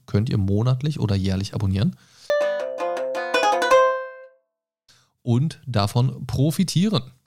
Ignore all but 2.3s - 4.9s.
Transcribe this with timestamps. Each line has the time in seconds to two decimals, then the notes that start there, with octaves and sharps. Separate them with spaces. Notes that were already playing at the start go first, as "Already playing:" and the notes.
Already playing: D5
2.41 G3 B3
2.60 C3
2.78 F3 B3
2.97 C3
3.15 F3 B3
3.34 C3 B4
3.43 G#4
3.52 F3 B3
3.62 B4
3.70 C3 C5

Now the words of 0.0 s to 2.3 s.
könnt ihr monatlich oder jährlich abonnieren